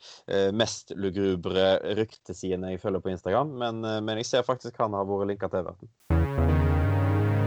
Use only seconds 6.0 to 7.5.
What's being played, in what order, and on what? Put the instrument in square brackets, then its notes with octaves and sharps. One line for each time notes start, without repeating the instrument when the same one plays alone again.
[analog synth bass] E2 [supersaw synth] C#3
[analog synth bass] E2
[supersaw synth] D#3
[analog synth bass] G2
G#2